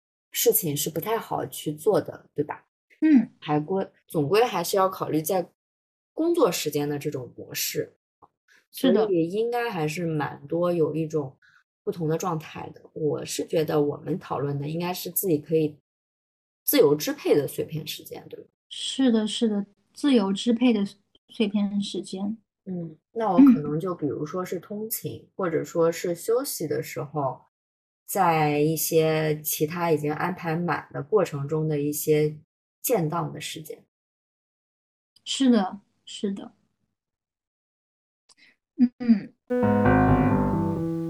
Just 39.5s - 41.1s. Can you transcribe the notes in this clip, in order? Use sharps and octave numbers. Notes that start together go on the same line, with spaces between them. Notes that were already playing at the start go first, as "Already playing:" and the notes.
Already playing: B3
G#2
G#1
G1
G2
E3
E3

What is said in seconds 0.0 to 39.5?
事情是不太好去做的，对吧？嗯，还归总归还是要考虑在工作时间的这种模式，是的，也应该还是蛮多有一种不同的状态的。我是觉得我们讨论的应该是自己可以自由支配的碎片时间，对吧？是的，是的。自由支配的碎片时间，嗯，那我可能就比如说是通勤，或者说是休息的时候，在一些其他已经安排满的过程中的一些间档的时间。是的，是的，嗯嗯，